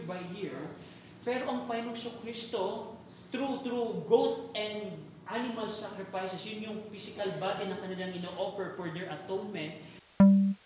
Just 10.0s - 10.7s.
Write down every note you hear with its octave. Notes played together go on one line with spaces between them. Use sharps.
G3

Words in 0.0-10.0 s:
by year. Pero ang Panginoong Kristo, through, through goat and animal sacrifices, yun yung physical body na kanilang ino-offer for their atonement.